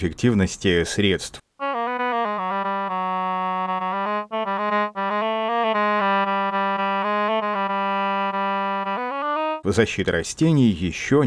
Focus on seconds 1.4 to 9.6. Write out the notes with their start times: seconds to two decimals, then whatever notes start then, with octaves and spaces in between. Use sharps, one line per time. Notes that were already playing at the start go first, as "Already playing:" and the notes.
1.61 C#4
1.74 A#3
1.87 B3
1.99 B3
2.12 A#3
2.25 G#3
2.38 F#3
2.51 G3
2.64 G3
2.89 F#3
3.67 F#3
3.80 F#3
3.93 G3
4.06 G#3
4.32 A3
4.46 G3
4.58 G#3
4.71 G#3
4.96 G3
5.10 G#3
5.22 A3
5.49 A#3
5.64 A3
5.74 G#3
6.01 G3
6.25 G3
6.52 G3
6.77 G3
7.04 G#3
7.29 A3
7.42 G#3
7.55 G3
7.69 G3
8.33 G3
8.85 G3
8.97 B3
9.11 C#4
9.23 D4
9.36 D#4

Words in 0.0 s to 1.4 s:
эффективности средств